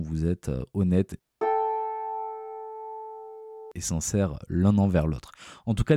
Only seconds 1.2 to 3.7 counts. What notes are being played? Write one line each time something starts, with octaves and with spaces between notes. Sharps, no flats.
A4 G5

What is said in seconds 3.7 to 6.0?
et sincère l'un envers l'autre. En tout cas,